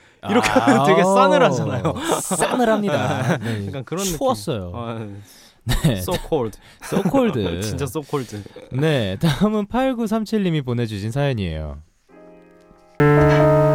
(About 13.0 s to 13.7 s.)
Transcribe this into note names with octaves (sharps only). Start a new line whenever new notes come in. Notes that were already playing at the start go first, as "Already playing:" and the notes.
Already playing: D3
D#4
D#4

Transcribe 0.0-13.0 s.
이렇게 하면 되게 싸늘하잖아요. 싸늘합니다. 네. 약간 그런 추웠어요. 느낌. 네. 아, so cold. so cold. 진짜 so cold. 네, 다음은 8937님이 보내주신 사연이에요.